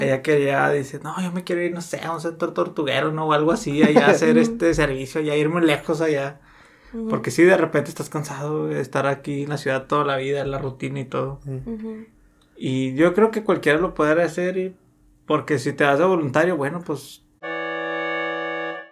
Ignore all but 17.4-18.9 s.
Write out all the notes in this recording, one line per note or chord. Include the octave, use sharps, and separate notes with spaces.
E3 C#5 D5 F#5